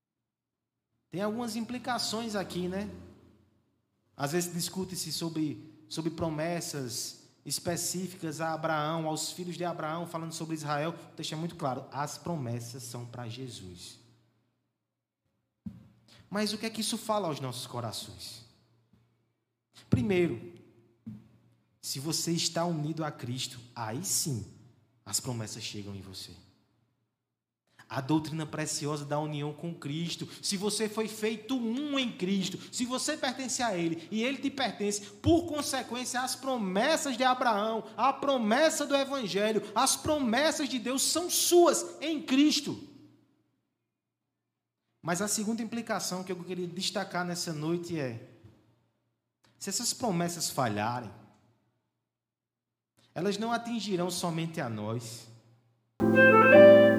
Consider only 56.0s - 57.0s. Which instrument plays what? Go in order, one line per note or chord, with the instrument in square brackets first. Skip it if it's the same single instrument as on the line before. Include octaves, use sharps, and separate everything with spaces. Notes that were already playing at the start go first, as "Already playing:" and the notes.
Already playing: [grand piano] A2 F3 C4 G4
[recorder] C5
A4
C5
[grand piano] A2 G3 C4 G4 [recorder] D5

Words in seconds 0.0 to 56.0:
Tem algumas implicações aqui, né? Às vezes discute-se sobre sobre promessas específicas a Abraão, aos filhos de Abraão, falando sobre Israel, o texto é muito claro: as promessas são para Jesus. Mas o que é que isso fala aos nossos corações? Primeiro, se você está unido a Cristo, aí sim as promessas chegam em você a doutrina preciosa da união com Cristo. Se você foi feito um em Cristo, se você pertence a Ele e Ele te pertence, por consequência, as promessas de Abraão, a promessa do Evangelho, as promessas de Deus são suas em Cristo. Mas a segunda implicação que eu queria destacar nessa noite é: se essas promessas falharem, elas não atingirão somente a nós,